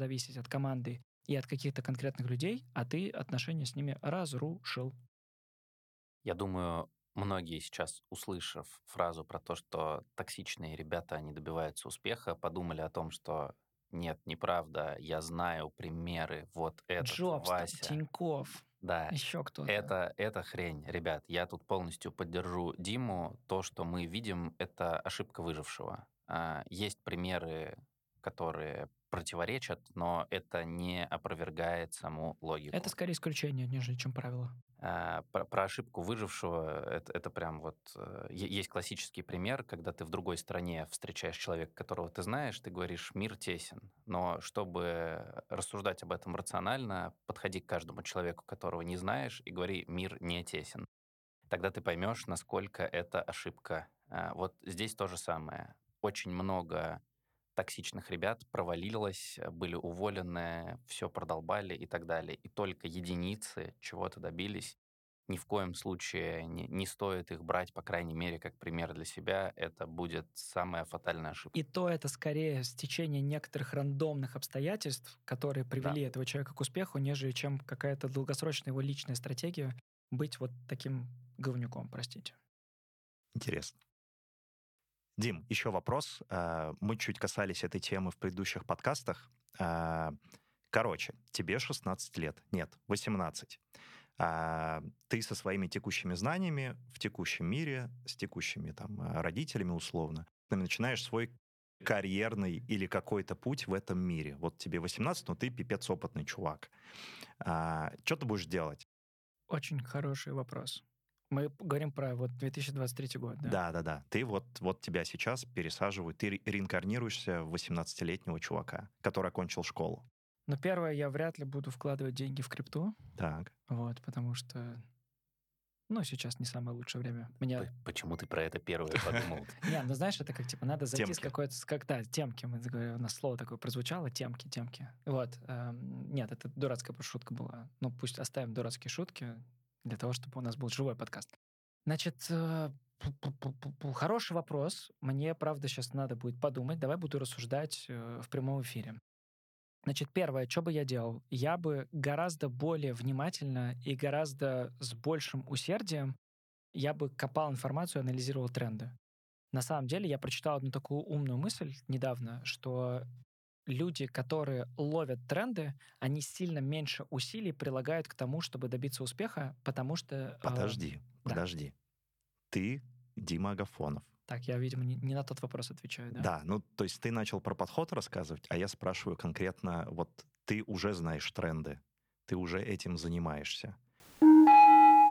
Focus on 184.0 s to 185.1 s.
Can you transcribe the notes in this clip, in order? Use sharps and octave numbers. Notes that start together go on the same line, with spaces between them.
D#4
G#5